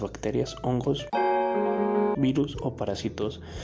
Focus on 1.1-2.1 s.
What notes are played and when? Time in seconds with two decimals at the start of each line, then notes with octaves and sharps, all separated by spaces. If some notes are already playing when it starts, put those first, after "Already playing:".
1.13 A#3 F#4 C#5 G#5
1.54 G#3
1.66 A#3
1.78 G#3
1.95 G#3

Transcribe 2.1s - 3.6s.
virus o parásitos